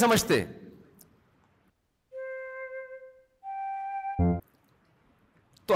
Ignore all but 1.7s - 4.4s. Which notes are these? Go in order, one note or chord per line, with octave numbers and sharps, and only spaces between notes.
C5
G5
F2 F5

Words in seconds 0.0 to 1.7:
سمجھتے